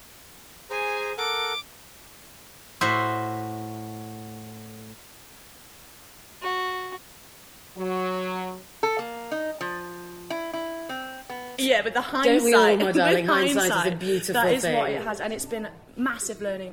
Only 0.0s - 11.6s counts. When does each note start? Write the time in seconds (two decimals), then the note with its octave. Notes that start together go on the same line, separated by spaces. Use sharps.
0.70 G#4 C5 G#5 A#5
1.18 A4 A#4 F#5 D6
2.81 A2 F#4 C5 E5
6.42 F#4
7.77 F#3
8.83 A4
8.99 A#3
9.31 D#4
9.61 F3
10.30 E4
10.53 E4
10.89 C4
11.29 B3